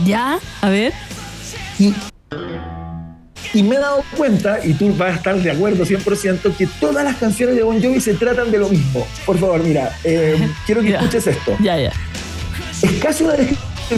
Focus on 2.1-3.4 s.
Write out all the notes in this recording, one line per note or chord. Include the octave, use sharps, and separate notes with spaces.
D3
F3
F2
E3
E2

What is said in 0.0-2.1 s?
¿Ya? A ver. Y,